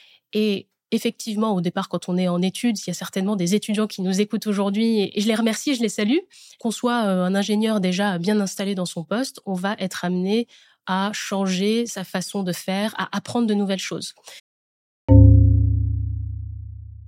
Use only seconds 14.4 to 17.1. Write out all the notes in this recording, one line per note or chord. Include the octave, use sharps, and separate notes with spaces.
D2 G#2 C#4 C5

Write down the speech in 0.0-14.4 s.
Et effectivement, au départ, quand on est en études, il y a certainement des étudiants qui nous écoutent aujourd'hui et je les remercie, je les salue. Qu'on soit euh, un ingénieur déjà bien installé dans son poste, on va être amené à changer sa façon de faire, à apprendre de nouvelles choses.